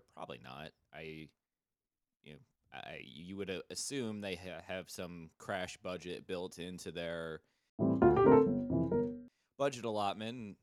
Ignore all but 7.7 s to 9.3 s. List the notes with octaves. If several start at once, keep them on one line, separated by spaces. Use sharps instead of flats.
A2 E3 G3 C4
D2 F4
G4
D3 A3 C4 A#4
A4
G1
F2 C3 E3
G1 A#4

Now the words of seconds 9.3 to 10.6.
budget allotment.